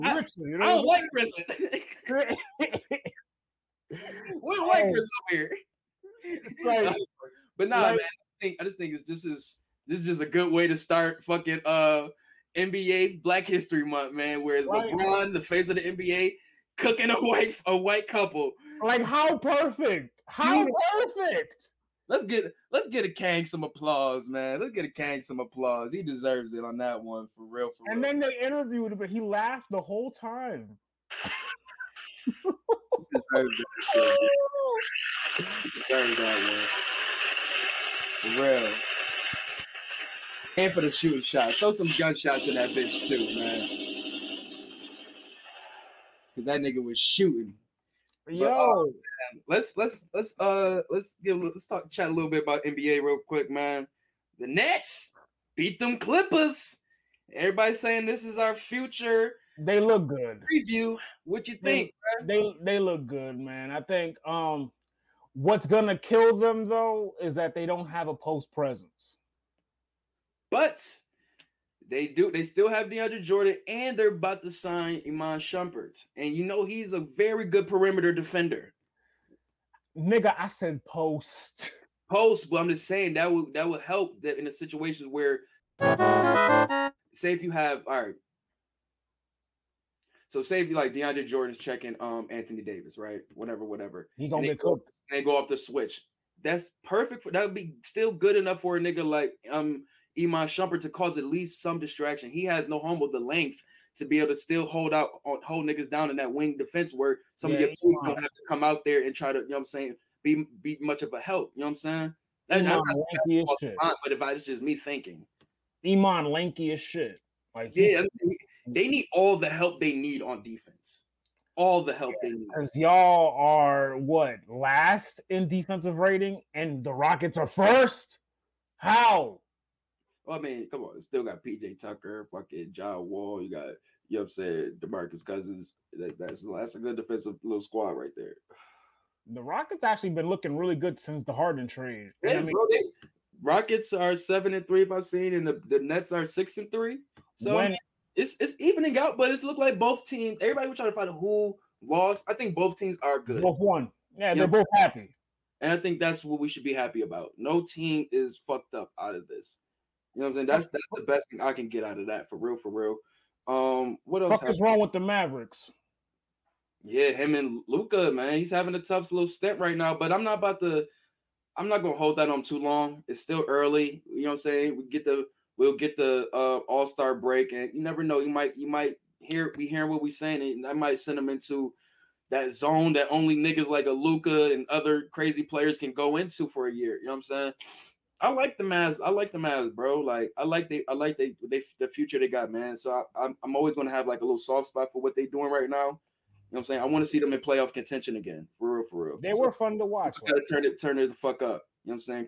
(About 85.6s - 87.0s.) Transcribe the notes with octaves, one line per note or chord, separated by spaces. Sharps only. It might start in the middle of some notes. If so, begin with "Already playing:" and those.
A2 C3 E3 C#5
A2 G#3 F#4
A2 C#4 F4
G#3 B4 D#5 E5
A2 D4 C5
C#4 A#5